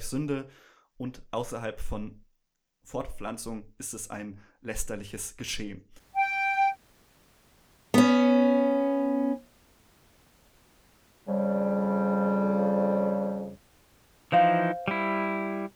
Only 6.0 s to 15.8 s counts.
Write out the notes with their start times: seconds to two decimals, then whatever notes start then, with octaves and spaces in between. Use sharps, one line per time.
6.15 G5
7.94 B3 C#4
11.28 F2 C#3 G3
14.32 E3 F3 D#4 C5 F5
14.88 G3 E4